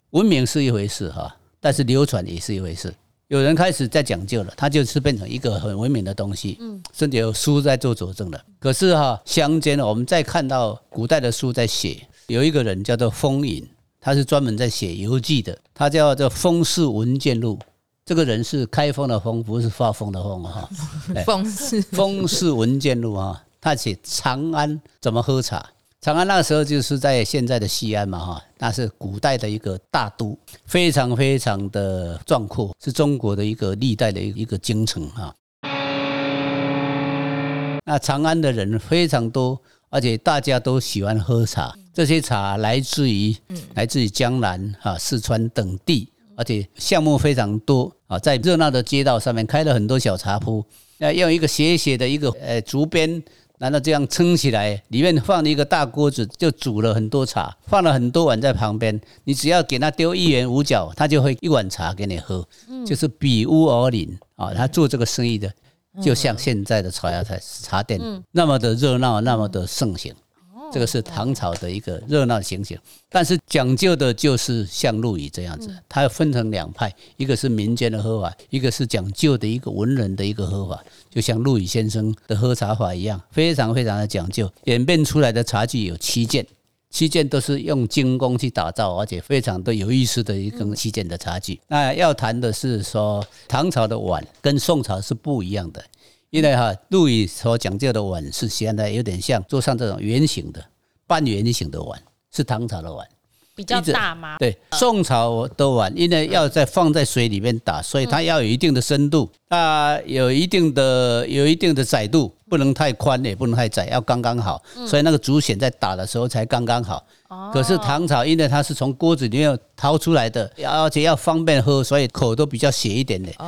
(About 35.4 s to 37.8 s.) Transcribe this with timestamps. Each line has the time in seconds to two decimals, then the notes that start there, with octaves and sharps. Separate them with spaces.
35.64 D3 C#4